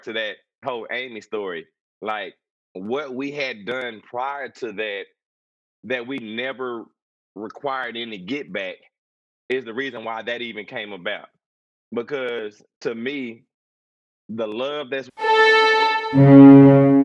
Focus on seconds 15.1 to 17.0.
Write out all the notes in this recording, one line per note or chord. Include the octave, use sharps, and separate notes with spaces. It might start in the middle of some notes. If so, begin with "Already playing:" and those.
A4
C#3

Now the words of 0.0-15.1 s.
to that whole Amy story. Like, what we had done prior to that, that we never required any get back, is the reason why that even came about. Because to me, the love that's